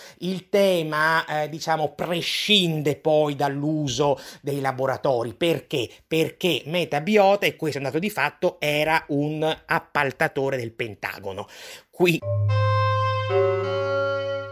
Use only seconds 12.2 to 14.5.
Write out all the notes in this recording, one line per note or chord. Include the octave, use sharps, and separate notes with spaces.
G#2 D5
C5
F#3 G4 C#5
C#4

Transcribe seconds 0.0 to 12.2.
il tema, eh, diciamo, prescinde poi dall'uso dei laboratori. Perché? Perché Metabiota, e questo è un dato di fatto, era un appaltatore del Pentagono